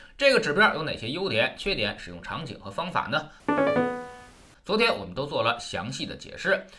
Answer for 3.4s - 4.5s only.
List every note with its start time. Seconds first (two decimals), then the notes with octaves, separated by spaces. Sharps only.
3.48 D4
3.58 C#4
3.67 D5
3.76 B3